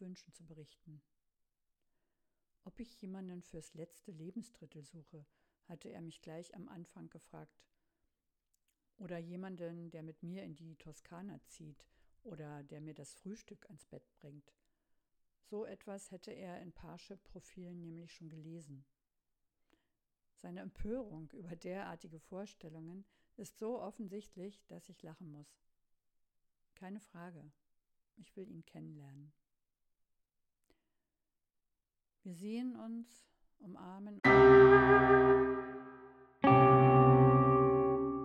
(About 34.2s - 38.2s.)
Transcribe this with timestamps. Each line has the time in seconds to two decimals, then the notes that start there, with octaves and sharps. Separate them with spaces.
34.24 C#2 C3 G4 B6
36.44 C#2 C3 B3 C#4 G4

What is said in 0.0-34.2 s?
Wünschen zu berichten. Ob ich jemanden fürs letzte Lebensdrittel suche, hatte er mich gleich am Anfang gefragt. Oder jemanden, der mit mir in die Toskana zieht oder der mir das Frühstück ans Bett bringt. So etwas hätte er in Parship-Profilen nämlich schon gelesen. Seine Empörung über derartige Vorstellungen ist so offensichtlich, dass ich lachen muss. Keine Frage. Ich will ihn kennenlernen. Wir sehen uns, umarmen